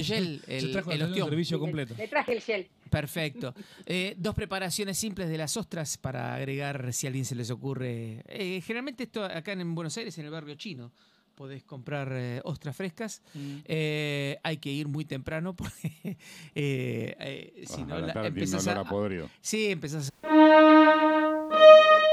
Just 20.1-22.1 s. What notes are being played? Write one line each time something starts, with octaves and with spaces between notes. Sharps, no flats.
D#4
D#5